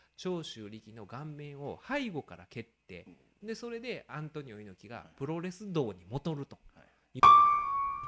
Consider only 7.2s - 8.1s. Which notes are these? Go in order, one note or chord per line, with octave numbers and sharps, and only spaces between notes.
C#6 D6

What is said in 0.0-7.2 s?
長州力の顔面を背後から蹴ってでそれでアントニオ猪木がプロレス道に戻るとはい。